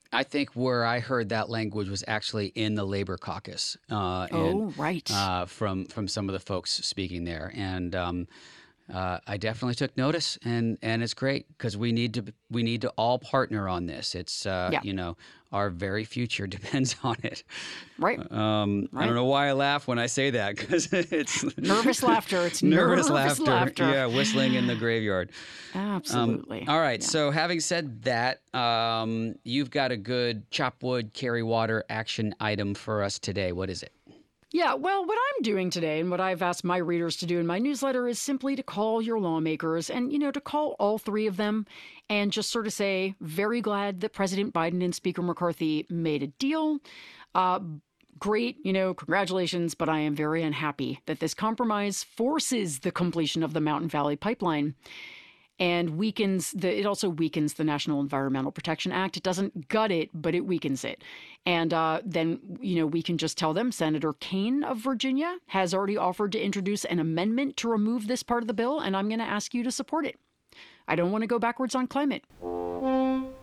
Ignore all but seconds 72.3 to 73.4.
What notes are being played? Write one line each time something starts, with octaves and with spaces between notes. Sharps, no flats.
F2
C4